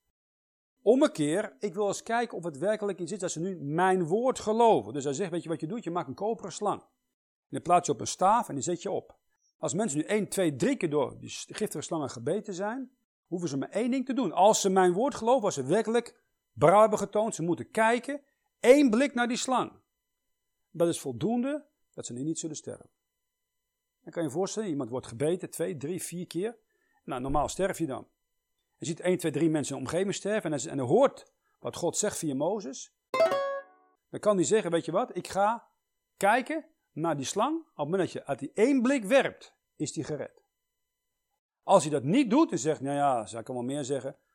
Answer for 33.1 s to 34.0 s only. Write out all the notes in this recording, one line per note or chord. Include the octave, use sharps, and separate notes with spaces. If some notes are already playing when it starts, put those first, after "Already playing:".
C5
E5
F#4
C#5